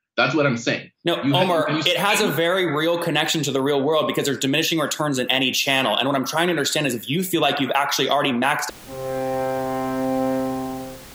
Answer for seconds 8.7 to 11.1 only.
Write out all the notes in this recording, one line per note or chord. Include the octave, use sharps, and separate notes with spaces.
C3 C4